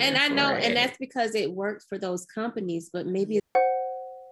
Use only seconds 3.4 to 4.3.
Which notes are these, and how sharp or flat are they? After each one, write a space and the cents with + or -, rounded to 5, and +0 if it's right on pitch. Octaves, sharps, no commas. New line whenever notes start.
C5 +0 F#5 +5